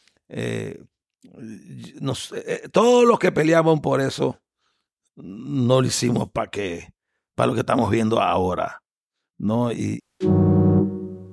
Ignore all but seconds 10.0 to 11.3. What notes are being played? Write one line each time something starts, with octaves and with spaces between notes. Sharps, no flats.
G2 D#3 F#3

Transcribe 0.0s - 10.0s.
eh, eh, todos los que peleamos por eso, no lo hicimos para que, para lo que estamos viendo ahora. ¿no? Y,